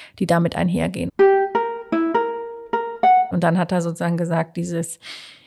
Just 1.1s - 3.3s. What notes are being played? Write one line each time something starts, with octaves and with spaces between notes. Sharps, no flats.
G4
A#4
E4
A#4
A#4
F#5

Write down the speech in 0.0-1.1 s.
die damit einhergehen.